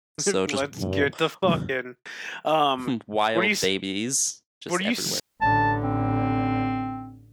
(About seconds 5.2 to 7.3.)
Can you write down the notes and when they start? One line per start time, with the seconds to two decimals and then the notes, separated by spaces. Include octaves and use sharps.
5.41 A1 D3 A5
5.83 C4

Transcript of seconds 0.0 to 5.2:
So just let's get the fucking. Um, wild you babies just were you everywhere.